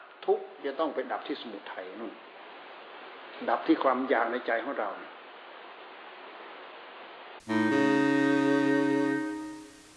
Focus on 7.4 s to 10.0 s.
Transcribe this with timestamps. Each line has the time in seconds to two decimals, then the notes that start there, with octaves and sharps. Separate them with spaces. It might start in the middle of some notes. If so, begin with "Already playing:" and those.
7.48 A2 D#4
7.71 C#3